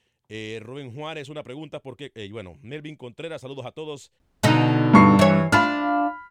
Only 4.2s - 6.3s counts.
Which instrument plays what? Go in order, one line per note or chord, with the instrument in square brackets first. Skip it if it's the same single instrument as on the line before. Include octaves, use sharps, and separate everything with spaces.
[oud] B2 D3 D#4
[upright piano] G2 C#6 C7
[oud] E3 C#5
[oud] D4 F4 [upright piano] B5 F6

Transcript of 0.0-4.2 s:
Rubén Juárez, una pregunta, ¿por qué? Eh, bueno, Melvin Contreras, saludos a todos.